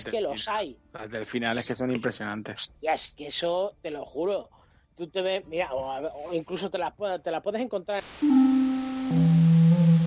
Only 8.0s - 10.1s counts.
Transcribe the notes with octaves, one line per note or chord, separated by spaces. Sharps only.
D4
C4
E3
F3
E3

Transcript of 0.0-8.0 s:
del que los hay. Las del final es que son impresionantes. Ya es que eso, te lo juro. Tú te ves, mira, o, o incluso te las te la puedes encontrar